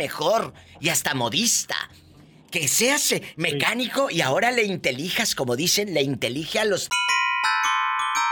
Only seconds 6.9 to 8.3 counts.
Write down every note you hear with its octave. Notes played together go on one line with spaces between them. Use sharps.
B5 F6 C#7 D#7 F#7
B5 C6 A#6 B6 D7 D#7
A5 B5 E6 F#6 G6 A6
C6 D6 C#7
D6 G7
A#5 E6 G6 D7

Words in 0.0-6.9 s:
mejor y hasta modista, que seas eh, mecánico y ahora le intelijas, como dicen, le intelige a los